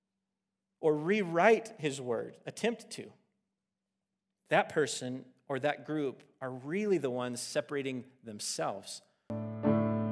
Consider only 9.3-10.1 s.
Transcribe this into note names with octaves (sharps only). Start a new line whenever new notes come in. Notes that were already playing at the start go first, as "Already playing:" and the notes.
Already playing: A2 A3 D4
A2 A3 D4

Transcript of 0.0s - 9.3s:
or rewrite his word, attempt to, that person or that group are really the ones separating themselves